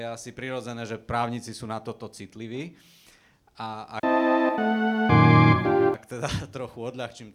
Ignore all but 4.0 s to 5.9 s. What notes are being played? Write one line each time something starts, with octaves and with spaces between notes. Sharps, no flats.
C4 E4 D#5 A5
A3 F#5
F#2 A#2 D#3 G#5 C6 D6
D4 F4 G4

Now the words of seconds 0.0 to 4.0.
asi prirodzené, že právnici sú na toto citliví. A